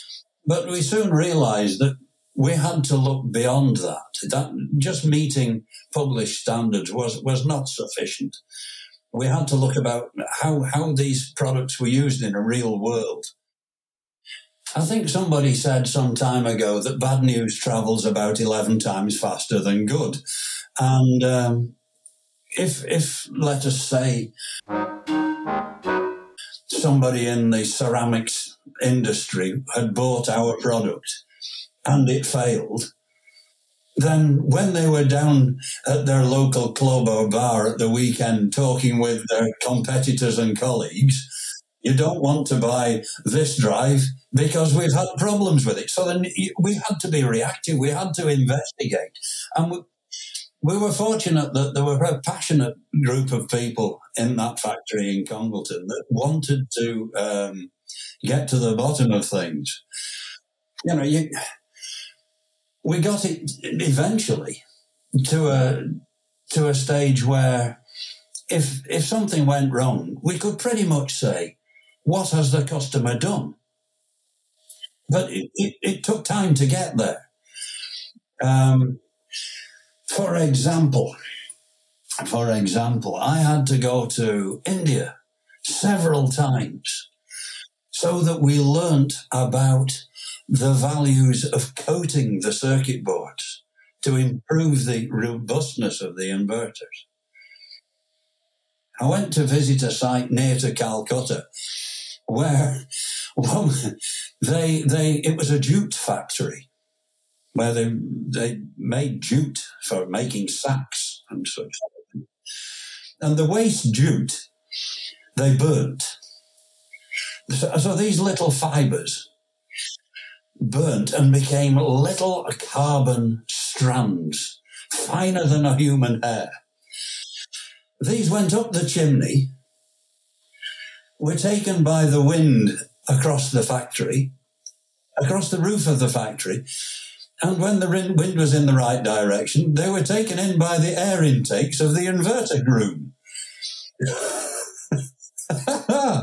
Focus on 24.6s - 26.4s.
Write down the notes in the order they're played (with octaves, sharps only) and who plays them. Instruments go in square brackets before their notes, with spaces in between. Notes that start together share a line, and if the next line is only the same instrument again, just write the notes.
[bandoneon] G#2 F#3 D#4
[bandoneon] F#2 D#3 F#3 [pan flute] D#4
[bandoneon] D#2 D#3 G#3
[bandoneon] F#2 F#3 D#4 B4 [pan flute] F#4